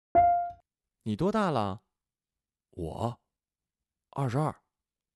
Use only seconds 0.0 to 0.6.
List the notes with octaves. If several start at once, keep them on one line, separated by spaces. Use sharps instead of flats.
F5